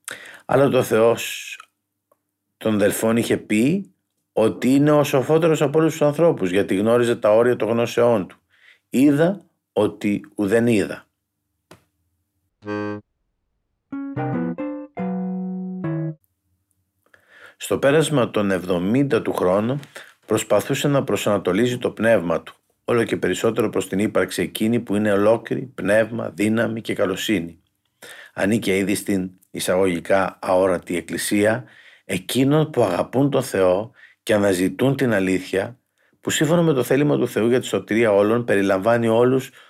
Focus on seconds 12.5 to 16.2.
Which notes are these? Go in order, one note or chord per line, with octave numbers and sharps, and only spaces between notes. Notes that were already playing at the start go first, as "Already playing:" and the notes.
G#2
C#4
C3 D4 A#4 D#5 G5
F3 B3 E4 B4
D4 C5
F#3 B4 F5
D#3 E4 C#5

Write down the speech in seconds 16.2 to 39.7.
Στο πέρασμα των 70 του χρόνου προσπαθούσε να προσανατολίζει το πνεύμα του όλο και περισσότερο προς την ύπαρξη εκείνη που είναι ολόκληρη πνεύμα, δύναμη και καλοσύνη. Ανήκε ήδη στην εισαγωγικά αόρατη εκκλησία εκείνων που αγαπούν τον Θεό και αναζητούν την αλήθεια που σύμφωνα με το θέλημα του Θεού για τη σωτηρία όλων περιλαμβάνει όλους